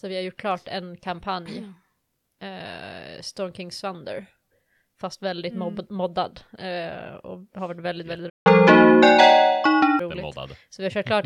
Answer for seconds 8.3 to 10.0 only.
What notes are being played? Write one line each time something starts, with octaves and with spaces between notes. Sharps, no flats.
F3 G3 A4 C5
A#3 D#4 F#4 C5
D5 G5 G#5 F#6
C#5 D#5 F#5 G5 A#5
D#4 C#6
D4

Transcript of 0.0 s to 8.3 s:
Så vi har gjort klart en kampanj, eh, Storm King's Thunder, fast väldigt Mm. mob- moddad eh, och har varit väldigt, väldigt